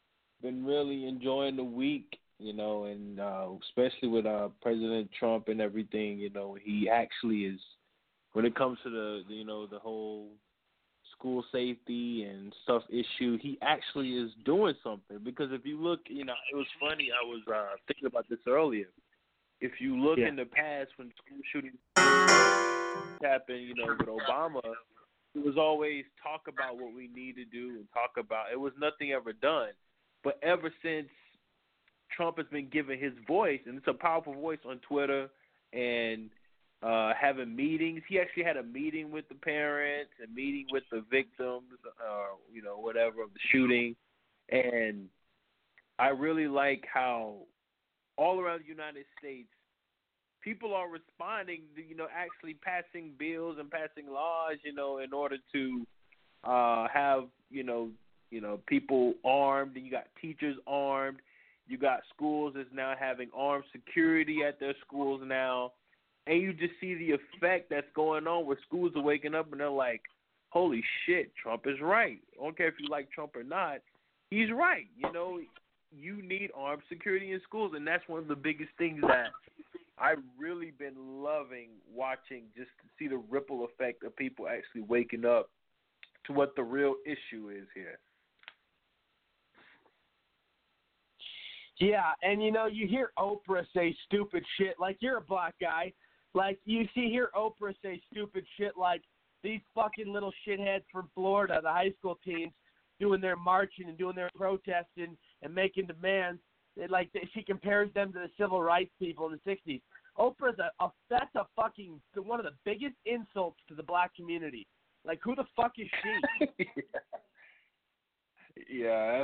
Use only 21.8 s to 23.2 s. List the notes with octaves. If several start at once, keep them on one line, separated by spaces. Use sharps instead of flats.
F#3 C#4 F#4 G#4
F4 G4 B4 C#5 D5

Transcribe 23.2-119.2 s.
happened, you know, with Obama, it was always talk about what we need to do and talk about. It was nothing ever done. But ever since Trump has been given his voice, and it's a powerful voice on Twitter and uh, having meetings. He actually had a meeting with the parents, a meeting with the victims, uh, you know, whatever of the shooting, and I really like how all around the United States people are responding to, you know, actually passing bills and passing laws, you know, in order to uh have, you know, you know, people armed and you got teachers armed. You got schools that's now having armed security at their schools now. And you just see the effect that's going on where schools are waking up and they're like, Holy shit, Trump is right. I don't care if you like Trump or not, he's right. You know, you need armed security in schools and that's one of the biggest things that I've really been loving watching just to see the ripple effect of people actually waking up to what the real issue is here. Yeah, and you know, you hear Oprah say stupid shit like you're a black guy. Like you see hear Oprah say stupid shit like these fucking little shitheads from Florida, the high school teams, doing their marching and doing their protesting and making demands. They, like she compares them to the civil rights people in the '60s. Oprah's a, a that's a fucking one of the biggest insults to the black community. Like who the fuck is she? Yeah,